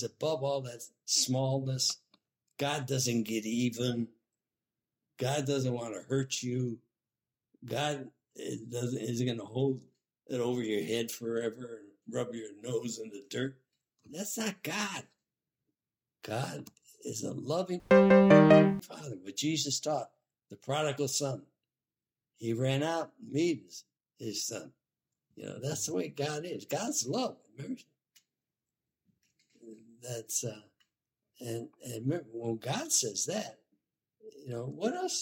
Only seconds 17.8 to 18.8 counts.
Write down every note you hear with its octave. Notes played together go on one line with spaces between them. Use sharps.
G3 C5
G3 C5
D#3 D5
G3 D#5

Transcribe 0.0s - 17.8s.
above all that smallness. God doesn't get even. God doesn't want to hurt you. God doesn't isn't going to hold it over your head forever and rub your nose in the dirt. That's not God. God is a loving